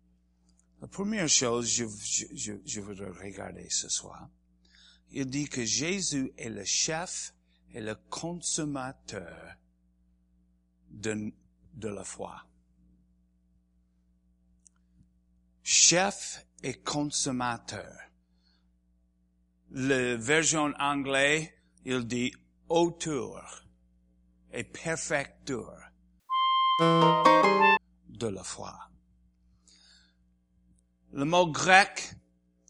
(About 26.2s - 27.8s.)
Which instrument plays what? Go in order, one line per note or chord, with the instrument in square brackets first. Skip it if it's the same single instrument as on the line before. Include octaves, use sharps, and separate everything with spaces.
[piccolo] C6
[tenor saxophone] E3
[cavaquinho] A#4 D#5
[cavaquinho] D#4 C#6 [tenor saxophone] C5
[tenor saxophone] G3 [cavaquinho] G#4 C6
[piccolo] A5